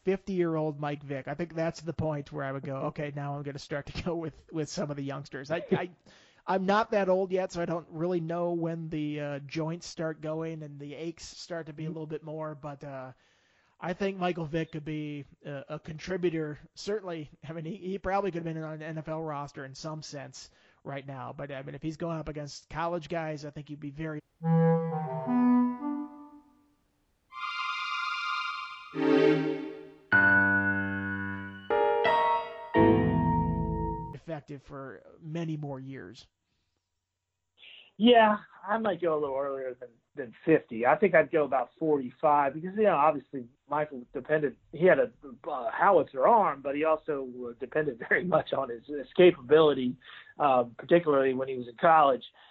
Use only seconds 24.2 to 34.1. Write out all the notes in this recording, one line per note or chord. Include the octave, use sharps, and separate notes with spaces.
E3
D#3
C3
B3
D4
C6 D6 D#6 F6
D#3 C#4 D#4 G4 A4
G2 F#6
G#4 A#4 D5
D#5 E5 A#5 C#6
G#1 D#2 B2 E3 A3 A#5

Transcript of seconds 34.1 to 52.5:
effective for many more years. Yeah, I might go a little earlier than than 50. I think I'd go about 45 because you know obviously Michael depended. He had a uh, howitzer arm, but he also depended very much on his escapability, uh, particularly when he was in college.